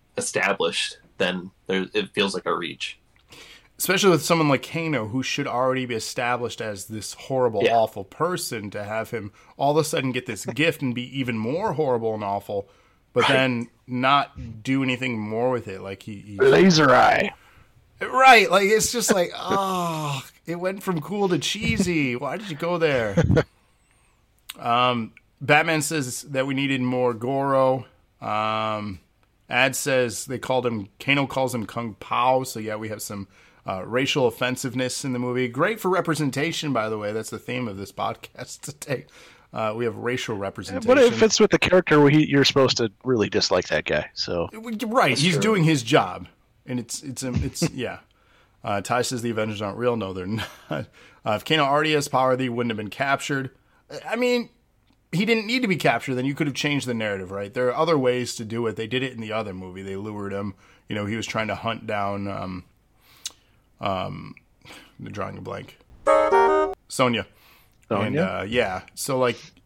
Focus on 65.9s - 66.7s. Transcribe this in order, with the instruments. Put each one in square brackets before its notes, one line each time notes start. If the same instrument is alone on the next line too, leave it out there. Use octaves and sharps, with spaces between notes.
[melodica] D#4 G#4 A4 [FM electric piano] C#5 D#5 C#6
[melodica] A#3 A#4 [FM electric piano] G4 F#5
[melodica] D#4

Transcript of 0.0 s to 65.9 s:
established, then there, it feels like a reach. Especially with someone like Kano, who should already be established as this horrible, Yeah. awful person, to have him all of a sudden get this gift and be even more horrible and awful, but Right. then not do anything more with it. Like he, he Laser eye. Right, like it's just like, oh, it went from cool to cheesy. Why did you go there? Um, Batman says that we needed more Goro. Um, Ad says they called him Kano calls him Kung Pao. So yeah, we have some uh, racial offensiveness in the movie. Great for representation, by the way. That's the theme of this podcast today. Uh, we have racial representation. But it fits with the character where he, you're supposed to really dislike that guy. So Right, he's true. doing his job, and it's it's um, it's yeah. Uh, Ty says the Avengers aren't real. No, they're not. Uh, if Kano already has power, they wouldn't have been captured. I mean, he didn't need to be captured. Then you could have changed the narrative, right? There are other ways to do it. They did it in the other movie. They lured him. You know, he was trying to hunt down. Um, um, I'm drawing a blank.